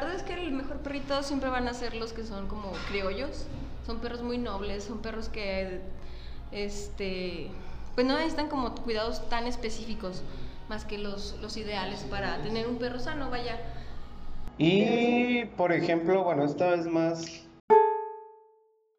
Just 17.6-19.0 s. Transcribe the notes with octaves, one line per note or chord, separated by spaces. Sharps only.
G#4 A4